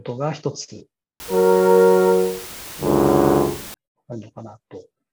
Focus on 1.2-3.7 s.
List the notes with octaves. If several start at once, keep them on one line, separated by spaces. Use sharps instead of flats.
F#3 A#4
C#2 F#2 D3